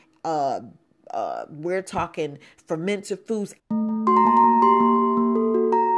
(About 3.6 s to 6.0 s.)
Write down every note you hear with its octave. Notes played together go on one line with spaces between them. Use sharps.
A3
A3
F#4 C6
A#5
A#3 A5
A#5
A#3
G4 C6
A#3
G4
A#3
A4
F#4
F#4 A#5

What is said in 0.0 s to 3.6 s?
Uh, uh, we're talking fermented foods.